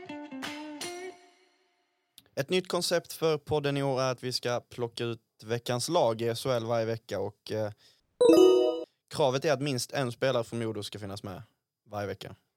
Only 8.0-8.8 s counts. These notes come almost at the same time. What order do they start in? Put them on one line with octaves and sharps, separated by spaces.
B4 A#4 E4 D#5 F#4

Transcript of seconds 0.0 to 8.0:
Ett nytt koncept för podden i år är att vi ska plocka ut veckans lag i SHL varje vecka och eh,